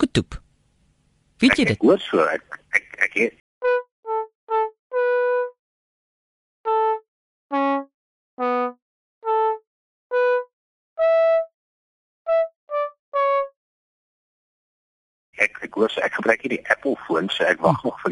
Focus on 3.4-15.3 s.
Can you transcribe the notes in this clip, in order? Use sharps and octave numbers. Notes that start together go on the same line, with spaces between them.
B4
A4
A4
B4
A4
C#4
B3
A4
B4
E5
E5
D5
C#5